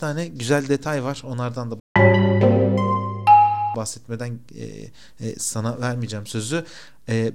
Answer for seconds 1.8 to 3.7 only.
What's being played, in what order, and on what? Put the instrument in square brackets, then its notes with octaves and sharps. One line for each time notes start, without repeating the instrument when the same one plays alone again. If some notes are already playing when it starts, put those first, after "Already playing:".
[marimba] G#2 [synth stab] G3 C#4
[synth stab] B5
G3 A#3 C4
C6
[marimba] G#5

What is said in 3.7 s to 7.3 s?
bahsetmeden e, e, sana vermeyeceğim sözü. E,